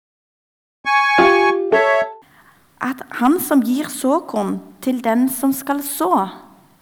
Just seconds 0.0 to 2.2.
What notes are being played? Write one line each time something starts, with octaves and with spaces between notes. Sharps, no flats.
G#5 C#6
F4 G4
A4 C#5 E5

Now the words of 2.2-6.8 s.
at han som gir såkorn til den som skal så,